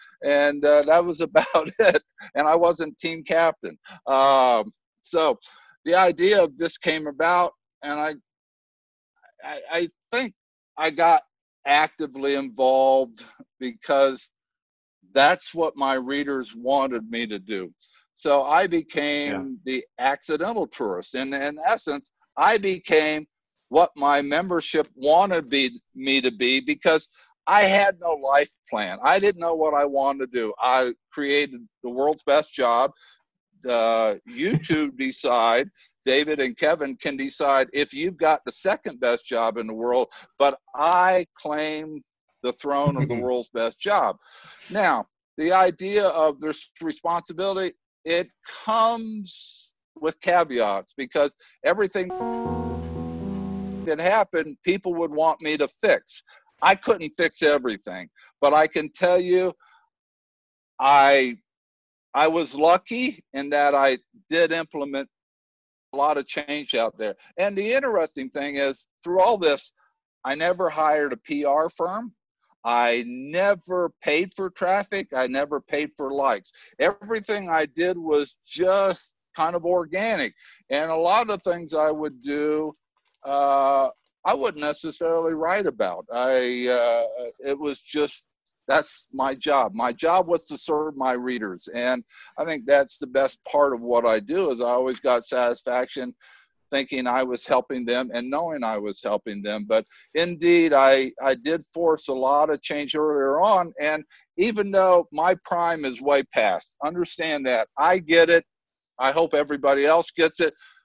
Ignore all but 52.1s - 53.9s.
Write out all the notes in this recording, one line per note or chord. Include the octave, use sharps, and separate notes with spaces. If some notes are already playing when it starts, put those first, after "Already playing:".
Already playing: F#4
A#3
E2
E2
E2
G3
G3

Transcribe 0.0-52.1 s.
and uh, that was about it. And I wasn't team captain. Um, so the idea of this came about, and I, I, I think I got actively involved because that's what my readers wanted me to do. So I became yeah. the accidental tourist. And in essence, I became what my membership wanted be, me to be because I had no life plan. I didn't know what I wanted to do. I created the world's best job. Uh, you two decide, David and Kevin can decide if you've got the second best job in the world, but I claim the throne of the world's best job. Now, the idea of this responsibility, it comes with caveats because everything